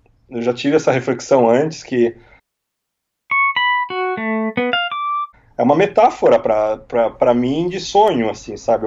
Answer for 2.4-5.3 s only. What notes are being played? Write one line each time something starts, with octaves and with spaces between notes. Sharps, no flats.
C#6
B5
F#4
A3
B3
F5
D6